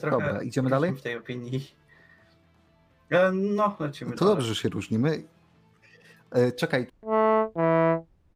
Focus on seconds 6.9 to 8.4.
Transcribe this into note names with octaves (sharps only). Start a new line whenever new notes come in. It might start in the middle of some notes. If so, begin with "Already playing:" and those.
A3
E3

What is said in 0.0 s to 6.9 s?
trochę dobra, idziemy dalej? w tej opinii. E, No, lecimy To dalej. dobrze, że się różnimy. E, Czekaj,